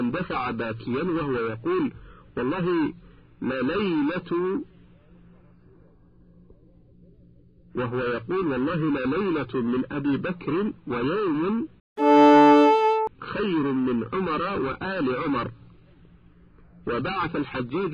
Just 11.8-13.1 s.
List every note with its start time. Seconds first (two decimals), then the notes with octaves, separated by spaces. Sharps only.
12.01 D4 A4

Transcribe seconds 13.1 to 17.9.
خير من عمر وآل عمر. وبعث الحجاج